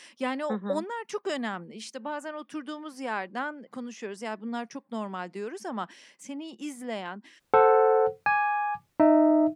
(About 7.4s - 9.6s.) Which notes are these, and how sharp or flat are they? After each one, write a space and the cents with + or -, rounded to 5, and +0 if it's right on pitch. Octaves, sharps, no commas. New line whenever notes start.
A4 +0 C5 +0 F#5 +0
G#5 +0 D6 +0
D#4 -15 E5 +0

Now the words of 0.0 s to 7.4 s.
Yani o, onlar çok önemli. İşte bazen oturduğumuz yerden konuşuyoruz. Yani bunlar çok normal diyoruz ama seni izleyen